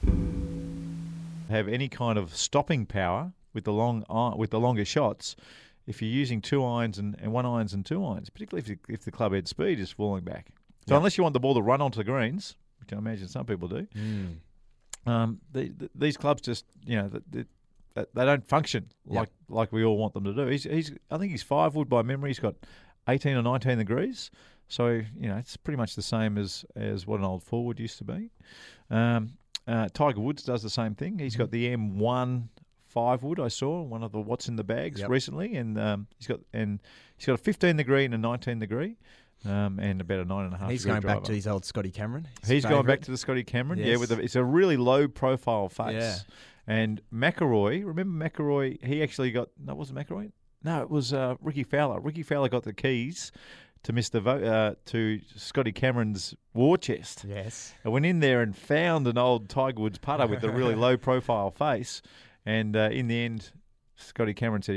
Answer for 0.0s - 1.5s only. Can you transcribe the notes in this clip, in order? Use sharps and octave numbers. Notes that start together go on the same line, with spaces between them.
E3 C#4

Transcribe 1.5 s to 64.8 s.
have any kind of stopping power with the long with the longer shots. If you're using two irons and, and one irons and two irons, particularly if, you, if the club head speed is falling back. So unless you want the ball to run onto the greens, which I imagine some people do, um, the, the, these clubs just you know they, they, they don't function like like we all want them to do. He's, he's I think he's five wood by memory. He's got eighteen or nineteen degrees, so you know it's pretty much the same as as what an old forward used to be. Um, uh, Tiger Woods does the same thing. He's got the M1 five wood. I saw one of the what's in the bags Yep. recently, and um, he's got and he's got a 15 degree and a 19 degree, um, and about a nine and a half. And he's going back to his old Scotty Cameron. He's going back to the Scotty Cameron, yeah. With a, it's a really low profile face. Yeah. And McIlroy, remember McIlroy? He actually got no, it wasn't McIlroy. No, it was uh, Rickie Fowler. Rickie Fowler got the keys to Mister Vo- uh, to Scotty Cameron's war chest. Yes. I went in there and found an old Tiger Woods putter with a really low profile face, and uh, in the end, Scotty Cameron said,